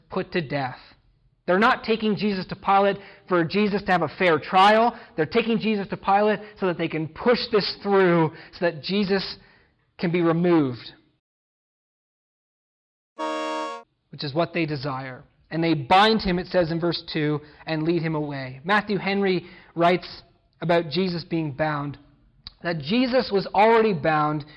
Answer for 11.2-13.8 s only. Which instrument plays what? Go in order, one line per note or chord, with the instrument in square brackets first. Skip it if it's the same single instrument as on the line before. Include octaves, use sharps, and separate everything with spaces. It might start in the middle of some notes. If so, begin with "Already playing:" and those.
[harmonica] A#3 C#5 [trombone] D#4